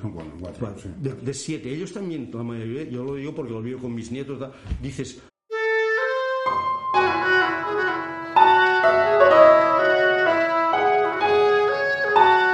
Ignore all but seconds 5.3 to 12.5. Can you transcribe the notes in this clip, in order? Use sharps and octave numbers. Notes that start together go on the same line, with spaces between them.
A4
C5
C6
F#4 G#5
E4
F#4
E4
G#4
F#4
E4
F#4 A5
F#4 E5
G#4
F#4 C#5
E4 D#5
F#4
E4 E5
G#4 F#5
E4
F#4
G#4 G#5
C#5
G#4
F#4 A5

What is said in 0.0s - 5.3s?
Son cuatro, cuatro, sí. de, de siete. Ellos también, la mayoría, yo lo digo porque lo vivo con mis nietos, da- dices,